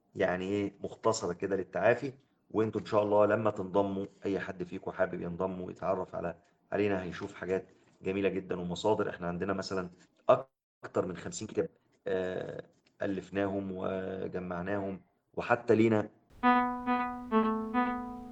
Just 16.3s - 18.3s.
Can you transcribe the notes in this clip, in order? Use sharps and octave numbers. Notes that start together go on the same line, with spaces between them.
B3
B3
A3
B3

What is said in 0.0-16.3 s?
يعني إيه مختصرة كده للتعافي وأنتوا إن شاء الله لما تنضموا أي حد فيكم حابب ينضم ويتعرف على علينا هيشوف حاجات جميلة جدا ومصادر. إحنا عندنا مثلا أكتر من 50 كتاب آه، ألفناهم وجمعناهم وحتى لينا